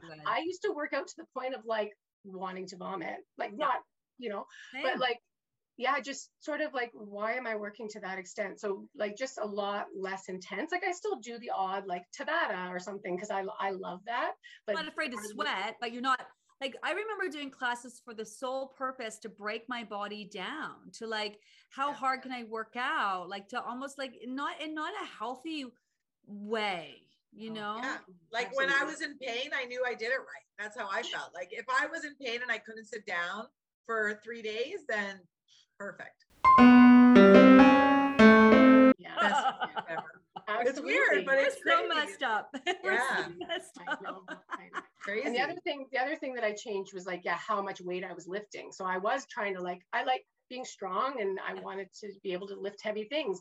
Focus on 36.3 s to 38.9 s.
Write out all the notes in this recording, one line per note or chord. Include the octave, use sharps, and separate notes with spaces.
C6
B3
G3
C4
C#4
A3
C4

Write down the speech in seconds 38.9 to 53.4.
yeah Best ever. It's weird, but it's so crazy. messed up Yeah. so messed I up know, I know. Crazy. And the other thing, the other thing that I changed was like, yeah, how much weight I was lifting. So I was trying to like, I like being strong and I wanted to be able to lift heavy things.